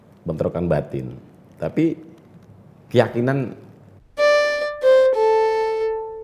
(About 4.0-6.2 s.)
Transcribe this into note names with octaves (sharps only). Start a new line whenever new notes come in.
D5
C5
A4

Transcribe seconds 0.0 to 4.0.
bentrokan batin. Tapi keyakinan